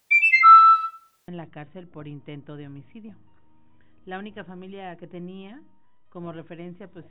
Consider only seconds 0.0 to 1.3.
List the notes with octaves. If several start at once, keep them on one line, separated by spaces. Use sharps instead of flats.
D7
E7
C7
E6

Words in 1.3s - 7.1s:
en la cárcel por intento de homicidio. La única familia que tenía como referencia pues